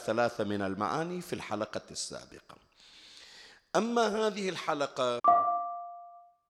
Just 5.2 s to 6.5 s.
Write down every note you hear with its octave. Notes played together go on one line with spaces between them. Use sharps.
F5 D6